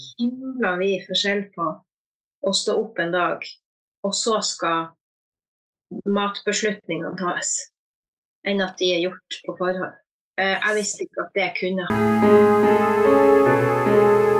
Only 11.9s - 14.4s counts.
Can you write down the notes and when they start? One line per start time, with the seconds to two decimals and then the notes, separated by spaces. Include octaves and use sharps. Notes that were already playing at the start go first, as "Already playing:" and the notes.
Already playing: A2 G#4
12.22 G#3
12.63 G#3 A4
13.05 C#4
13.46 B2
13.86 G#3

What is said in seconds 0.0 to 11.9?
himla vi forskjell på å stå opp en dag, og så skal matbeslutningene tas, enn at de er gjort på forhånd. Eh, jeg visste ikke at det kunne